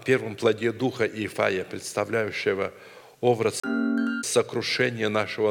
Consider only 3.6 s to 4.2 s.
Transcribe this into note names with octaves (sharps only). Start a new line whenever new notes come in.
A#3 C#4 G4 F6
G6
F6